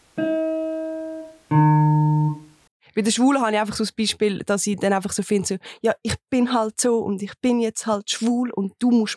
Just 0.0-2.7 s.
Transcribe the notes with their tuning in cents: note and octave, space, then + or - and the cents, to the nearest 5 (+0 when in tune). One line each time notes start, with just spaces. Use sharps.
D#4 +45
D#3 -40